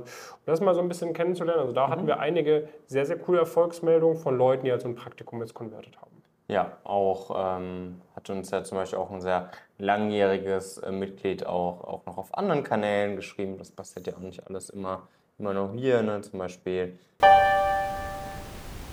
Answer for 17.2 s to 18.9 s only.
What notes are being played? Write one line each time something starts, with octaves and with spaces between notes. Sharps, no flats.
D5 G5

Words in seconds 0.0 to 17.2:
Um das mal so ein bisschen kennenzulernen. Also da mhm. hatten wir einige sehr, sehr coole Erfolgsmeldungen von Leuten, die halt so ein Praktikum jetzt konvertiert haben. Ja, auch ähm, hat uns ja zum Beispiel auch ein sehr langjähriges äh, Mitglied auch, auch noch auf anderen Kanälen geschrieben. Das passiert ja auch nicht alles immer, immer noch hier. Ne? Zum Beispiel